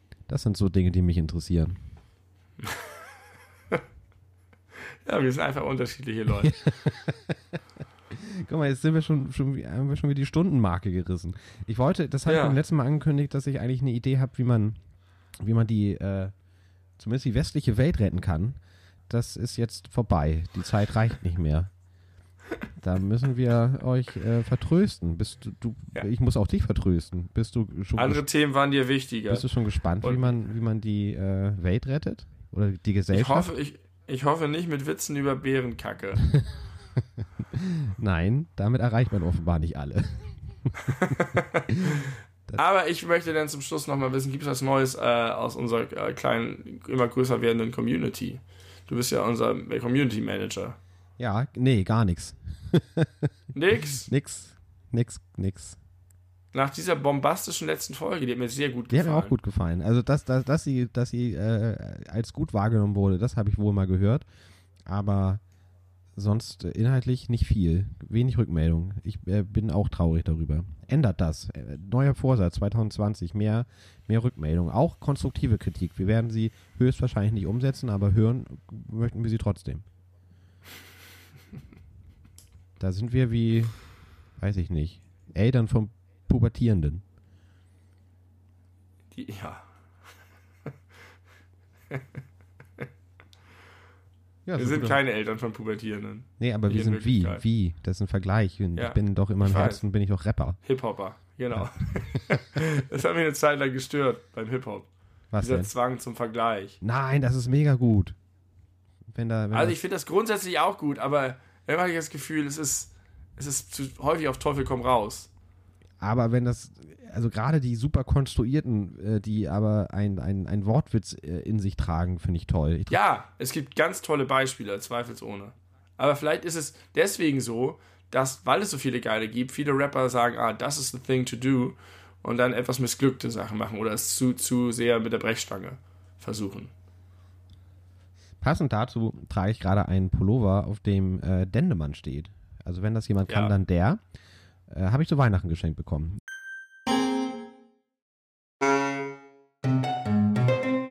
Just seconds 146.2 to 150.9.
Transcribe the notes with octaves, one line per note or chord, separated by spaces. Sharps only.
G6
A#3 C4 G#4
C#3
C3
F#5
G#2
B2
C5
C4